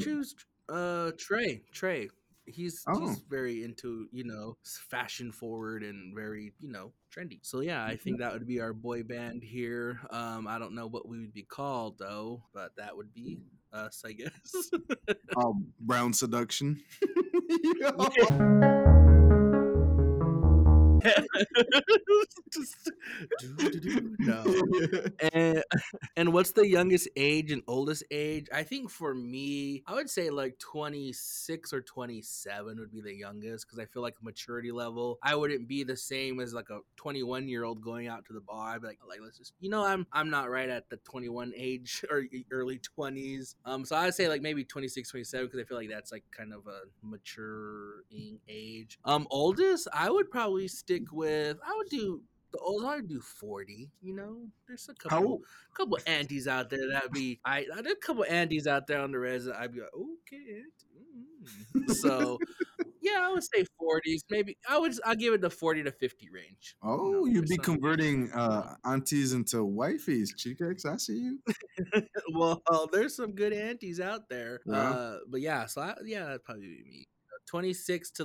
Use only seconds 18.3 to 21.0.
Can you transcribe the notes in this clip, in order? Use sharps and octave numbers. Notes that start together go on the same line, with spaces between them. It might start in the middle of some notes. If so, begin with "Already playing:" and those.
Already playing: C#3
G#3
C#4
D#2
C#3
G#3
C#4
D#2
C#3
E3
D#2
D#2